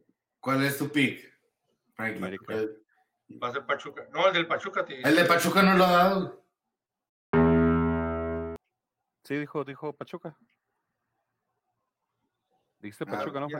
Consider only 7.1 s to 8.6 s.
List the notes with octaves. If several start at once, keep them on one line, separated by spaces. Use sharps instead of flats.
E2